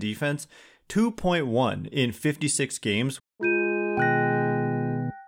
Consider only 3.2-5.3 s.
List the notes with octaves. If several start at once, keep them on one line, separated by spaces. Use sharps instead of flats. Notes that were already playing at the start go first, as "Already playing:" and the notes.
G#3 F4 G6 D#7
B2 D#3 B3 G5 F#6 A#6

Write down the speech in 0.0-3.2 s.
defense, 2.1 in 56 games,